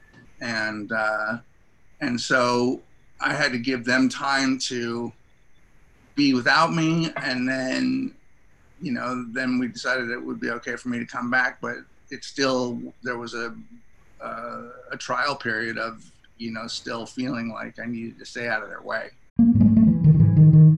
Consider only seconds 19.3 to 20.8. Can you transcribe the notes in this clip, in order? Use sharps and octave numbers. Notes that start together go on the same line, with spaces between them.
A#3
G#2 A#3
G#3
A3
A3
E3
D#3
D#3
G#2 E3
D#3
D#3